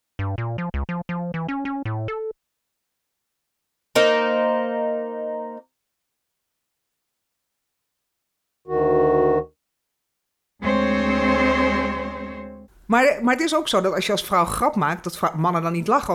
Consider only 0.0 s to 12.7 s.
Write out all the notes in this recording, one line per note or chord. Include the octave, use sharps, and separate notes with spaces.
G2
A#2
F3
C#2
F3
F3
E3
C#4
C#4
A2
A4
A#3 D#4 C5
D2 D#3 F#4
D2 G#3 C4 C5 C#5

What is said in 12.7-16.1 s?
Maar, maar het is ook zo dat als je als vrouw grap maakt, dat mannen dan niet lachen.